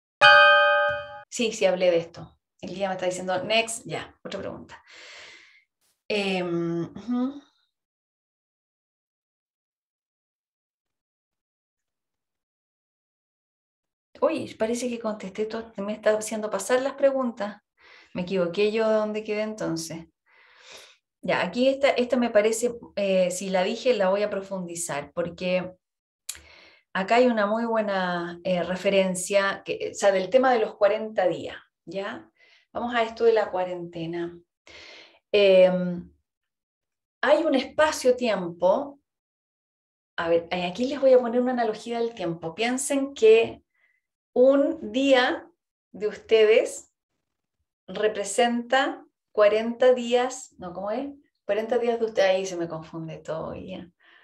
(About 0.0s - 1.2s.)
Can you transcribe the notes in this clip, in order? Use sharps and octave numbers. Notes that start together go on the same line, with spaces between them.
D5 G#5 D#6 F#6 G6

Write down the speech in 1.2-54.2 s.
Sí, sí, hablé de esto. El día me está diciendo, next, ya, otra pregunta. Em, Uy, parece que contesté todo, me está haciendo pasar las preguntas. Me equivoqué yo de dónde quedé entonces. Ya, aquí esta, esta me parece, eh, si la dije, la voy a profundizar, porque acá hay una muy buena eh, referencia, que, o sea, del tema de los 40 días, ¿ya? Vamos a esto de la cuarentena. Em, hay un espacio-tiempo, a ver, aquí les voy a poner una analogía del tiempo. Piensen que un día de ustedes representa 40 días, ¿no? ¿Cómo es? 40 días de usted, ahí se me confunde todo ya.